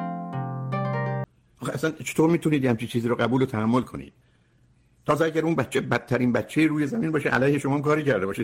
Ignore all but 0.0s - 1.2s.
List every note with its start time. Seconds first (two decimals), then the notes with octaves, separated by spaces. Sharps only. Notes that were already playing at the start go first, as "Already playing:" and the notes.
Already playing: F3 A3 C4 F5
0.33 C3
0.72 G3 D5
0.85 C5
0.93 A#4
1.06 G4